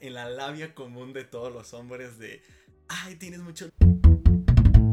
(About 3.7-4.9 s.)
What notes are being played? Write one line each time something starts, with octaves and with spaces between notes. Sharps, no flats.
F2
E2
F2
A#2
A2
G2
A2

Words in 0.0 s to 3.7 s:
en la labia común de todos los hombres de, ay, tienes muchos